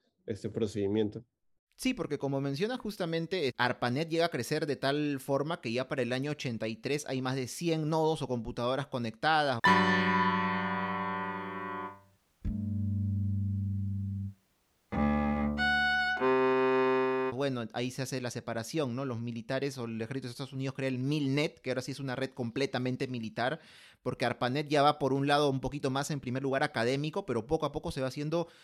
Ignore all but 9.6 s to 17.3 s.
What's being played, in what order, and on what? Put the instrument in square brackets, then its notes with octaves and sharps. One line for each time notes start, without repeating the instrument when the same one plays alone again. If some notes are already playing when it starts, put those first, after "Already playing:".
[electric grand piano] G2 F#3 B5 A6
[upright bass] G2 A3
[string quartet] D2
F#5
C3